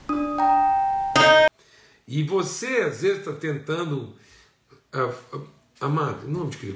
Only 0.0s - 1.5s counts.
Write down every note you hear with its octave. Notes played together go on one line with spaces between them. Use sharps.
D4 D#6
G5 A#5
D#4 D#5 G6